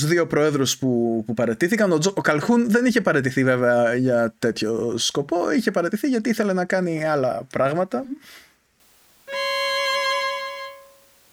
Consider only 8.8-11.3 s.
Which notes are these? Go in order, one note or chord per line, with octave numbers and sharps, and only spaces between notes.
C#5 C6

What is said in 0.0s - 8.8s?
δύο προέδρους που, που παρετήθηκαν, ο, ο Καλχούν δεν είχε παρετηθεί βέβαια για τέτοιο σκοπό, είχε παρετηθεί γιατί ήθελε να κάνει άλλα πράγματα